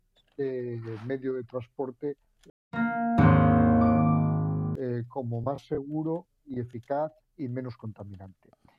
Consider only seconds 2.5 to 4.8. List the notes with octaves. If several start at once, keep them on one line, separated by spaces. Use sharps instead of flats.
A#3 A#6
G#1 D#2 G#2 G#3 C4 C#7
D6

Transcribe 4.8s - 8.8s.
como más seguro y eficaz y menos contaminante.